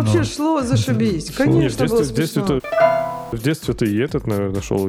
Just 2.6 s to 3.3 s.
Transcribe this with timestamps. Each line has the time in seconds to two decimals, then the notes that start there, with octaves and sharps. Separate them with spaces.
2.64 D5
2.72 E5
2.80 C3 E3 B3 F5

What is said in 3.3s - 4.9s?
в детстве-то и этот, наверное, шел.